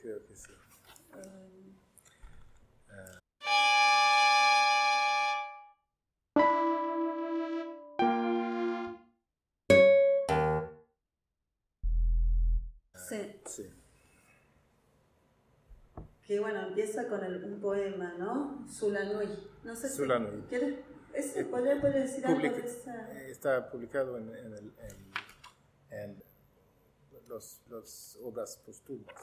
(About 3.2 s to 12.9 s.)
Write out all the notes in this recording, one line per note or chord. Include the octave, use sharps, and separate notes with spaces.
D5 G#5
D4 E4 D5 B5
A#3 F4 G5
C#5
D#2
E1